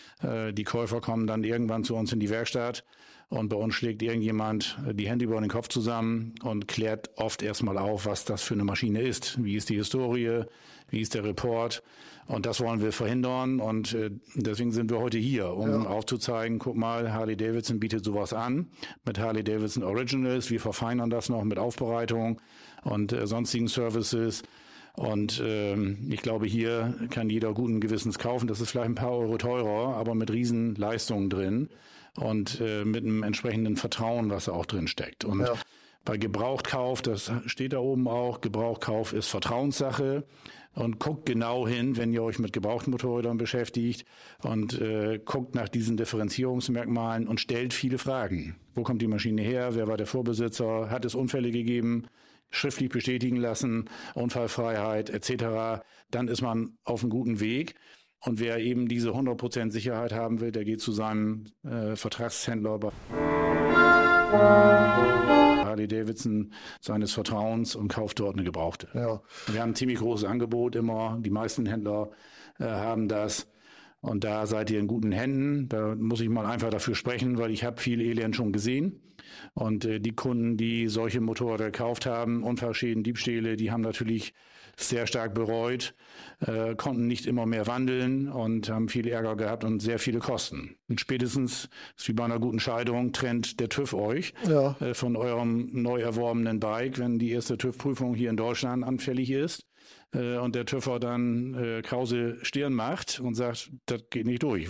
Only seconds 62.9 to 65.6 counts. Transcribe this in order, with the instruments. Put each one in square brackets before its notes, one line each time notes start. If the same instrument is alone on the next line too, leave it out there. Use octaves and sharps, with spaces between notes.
[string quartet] E2 D3
[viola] F4 F5
[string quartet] A2 [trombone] G#3 [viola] F4
[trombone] B2
[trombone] D4 [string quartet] G#4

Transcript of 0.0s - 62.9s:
Äh, die Käufer kommen dann irgendwann zu uns in die Werkstatt und bei uns schlägt irgendjemand die Hände über den Kopf zusammen und klärt oft erstmal auf, was das für eine Maschine ist. Wie ist die Historie? Wie ist der Report? Und das wollen wir verhindern. Und äh, deswegen sind wir heute hier, um ja. aufzuzeigen, guck mal, Harley Davidson bietet sowas an mit Harley Davidson Originals. Wir verfeinern das noch mit Aufbereitung und äh, sonstigen Services. Und ähm, ich glaube, hier kann jeder guten Gewissens kaufen. Das ist vielleicht ein paar Euro teurer, aber mit riesen Leistungen drin und äh, mit einem entsprechenden Vertrauen, was da auch drin steckt. Und ja. Bei Gebrauchtkauf, das steht da oben auch, Gebrauchtkauf ist Vertrauenssache und guckt genau hin, wenn ihr euch mit Gebrauchtmotorrädern beschäftigt und äh, guckt nach diesen Differenzierungsmerkmalen und stellt viele Fragen. Wo kommt die Maschine her? Wer war der Vorbesitzer? Hat es Unfälle gegeben? Schriftlich bestätigen lassen, Unfallfreiheit etc. Dann ist man auf einem guten Weg. Und wer eben diese 100% Sicherheit haben will, der geht zu seinem äh, Vertragshändler bei